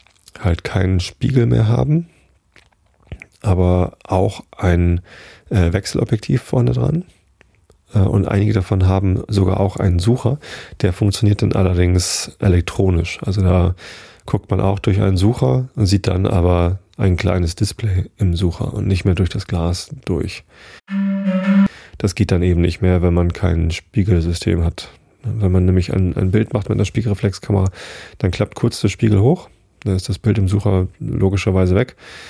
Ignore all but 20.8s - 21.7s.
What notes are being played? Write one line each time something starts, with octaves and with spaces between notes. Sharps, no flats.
G3
F#3
G3